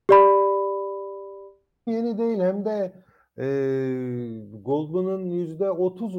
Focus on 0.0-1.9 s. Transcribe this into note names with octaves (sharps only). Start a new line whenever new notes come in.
G4 D5 B5